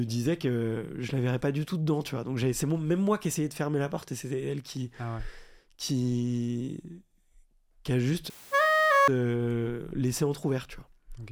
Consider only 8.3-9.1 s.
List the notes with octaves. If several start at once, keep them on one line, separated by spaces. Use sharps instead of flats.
C#5
D#5
C#5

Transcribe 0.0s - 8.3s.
disais que je la verrais pas du tout dedans, tu vois. Donc c'est même moi qui essayais de fermer la porte et c'était elle qui. Ah qui. qui a juste